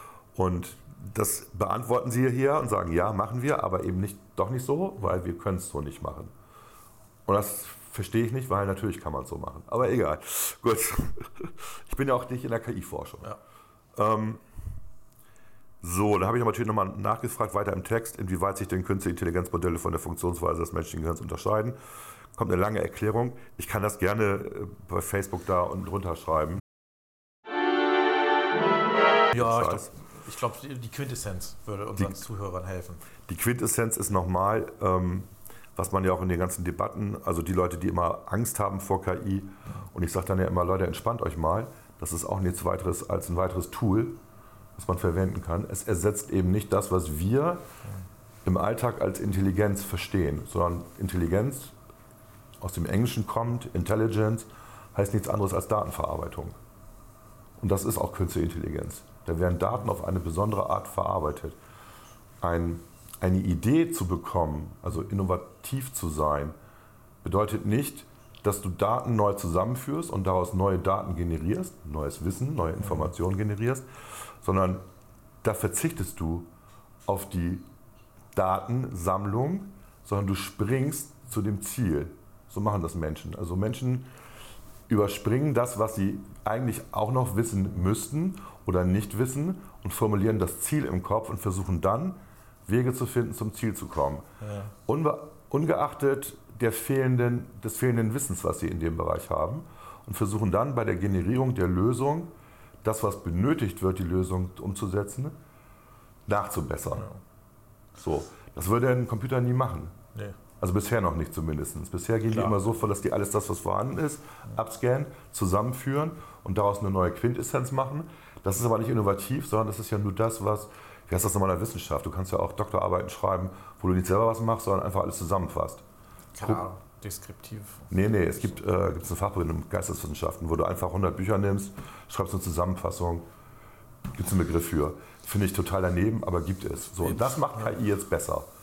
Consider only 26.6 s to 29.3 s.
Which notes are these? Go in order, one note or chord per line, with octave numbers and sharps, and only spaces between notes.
D4 F4 F#4 A4 G5 A5
D#3 F3 G3 A3 B4 E5
G#4 A#4 C#5 D#5 E5 G5